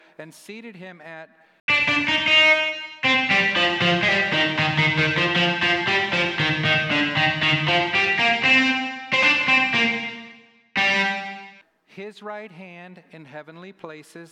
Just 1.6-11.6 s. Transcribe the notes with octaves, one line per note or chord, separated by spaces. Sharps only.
D4
D4
D#4
D#4
C4
G3
F3
F3
G#3
G3
D#3
D#3
D#3
D#3
F3
F3
F3
G3
F3
D#3
D#3
D3
D#3
D#3
F3
G3
A#3
C4
C4
D4
C4
A#3
G3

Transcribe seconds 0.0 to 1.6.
and seated him at